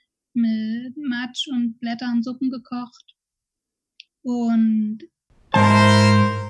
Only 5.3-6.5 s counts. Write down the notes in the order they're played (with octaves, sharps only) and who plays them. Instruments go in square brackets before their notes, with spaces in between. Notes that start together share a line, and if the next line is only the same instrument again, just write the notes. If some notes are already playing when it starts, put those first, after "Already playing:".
[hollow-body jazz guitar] G#2 F#3 A5 [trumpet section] E4 A#4 C5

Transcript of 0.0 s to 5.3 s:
mit Matsch und Blättern Suppen gekocht und